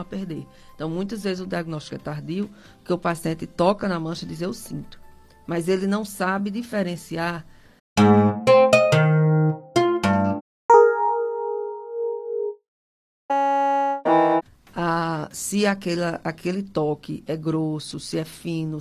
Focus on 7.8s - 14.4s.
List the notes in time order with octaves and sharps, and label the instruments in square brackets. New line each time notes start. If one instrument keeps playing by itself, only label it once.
[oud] G#2
C4
D#5
D#3
F4
G2
[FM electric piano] G#4 A#4
[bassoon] C#4
[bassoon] D#3 [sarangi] E3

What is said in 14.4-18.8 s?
a, se aquela, aquele toque é grosso, se é fino,